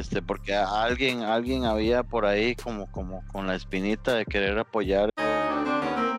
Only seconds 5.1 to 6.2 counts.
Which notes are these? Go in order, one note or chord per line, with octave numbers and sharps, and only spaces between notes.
D2 C#4 D#4
D2
D3 C4 D4
D3 C4 D4
D#2 B3 C#4
A#3 C4